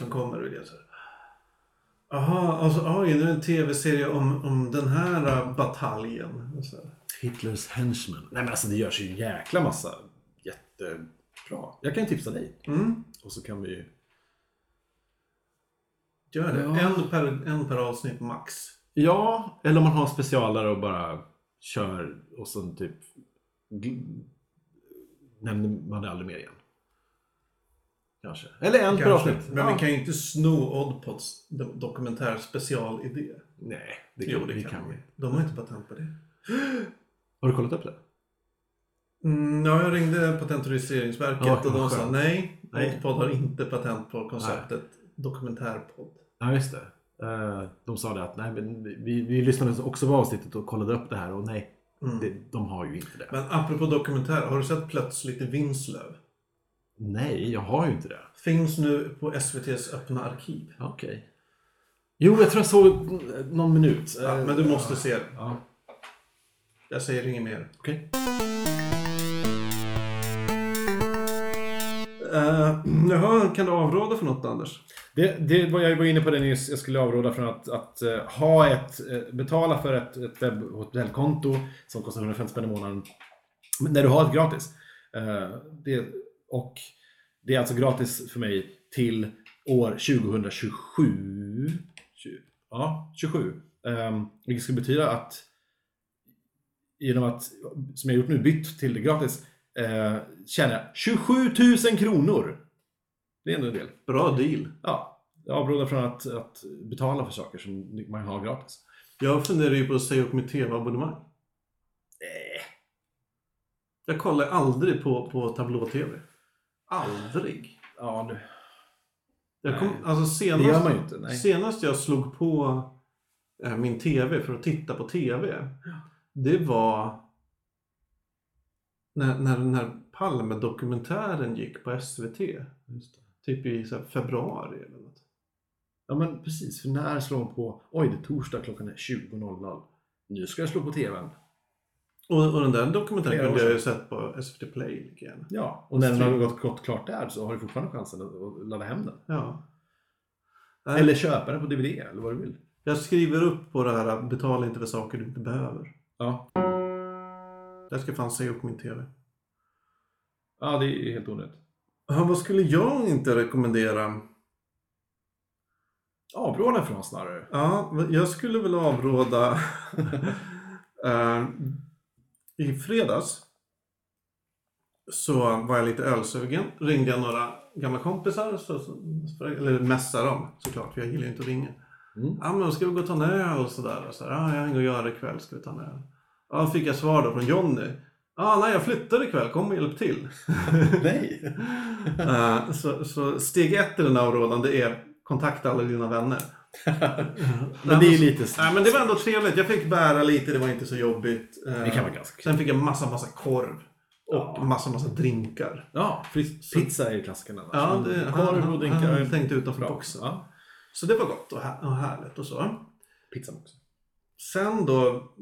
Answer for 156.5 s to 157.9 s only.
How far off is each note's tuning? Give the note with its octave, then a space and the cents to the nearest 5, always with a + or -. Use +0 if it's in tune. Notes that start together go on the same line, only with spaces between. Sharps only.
F#3 -10 A#5 +0